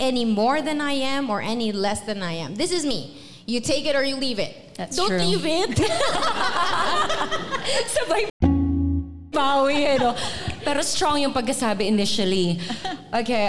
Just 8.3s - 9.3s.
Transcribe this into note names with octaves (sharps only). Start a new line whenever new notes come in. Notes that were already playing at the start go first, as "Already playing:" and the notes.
E2 B3 C#4